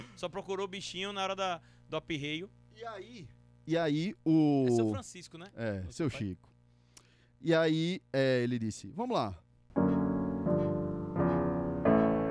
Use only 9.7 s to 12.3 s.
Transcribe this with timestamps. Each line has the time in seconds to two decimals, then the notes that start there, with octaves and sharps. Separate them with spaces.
9.76 F#2 D3 F#3 A#3 C#4
10.46 G2 D3 F3
11.16 E2 C#3 F3
11.85 A1 A2 E3 A3 C#4